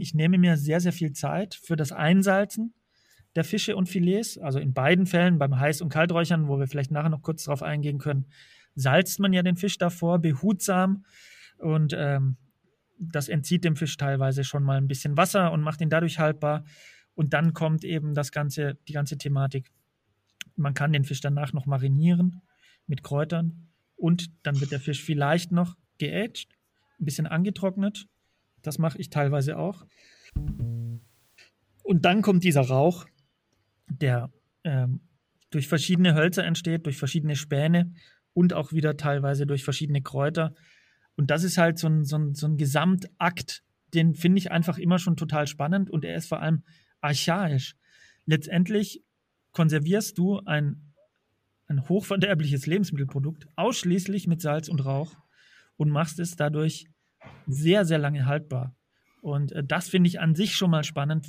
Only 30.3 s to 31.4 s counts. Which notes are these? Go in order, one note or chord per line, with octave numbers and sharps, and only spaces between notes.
D3
G#3
A#2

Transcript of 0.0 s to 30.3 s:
Ich nehme mir sehr, sehr viel Zeit für das Einsalzen der Fische und Filets. Also in beiden Fällen, beim Heiß- und Kalträuchern, wo wir vielleicht nachher noch kurz drauf eingehen können, salzt man ja den Fisch davor, behutsam. Und ähm, das entzieht dem Fisch teilweise schon mal ein bisschen Wasser und macht ihn dadurch haltbar. Und dann kommt eben das ganze, die ganze Thematik. Man kann den Fisch danach noch marinieren mit Kräutern und dann wird der Fisch vielleicht noch geaged, ein bisschen angetrocknet. Das mache ich teilweise auch.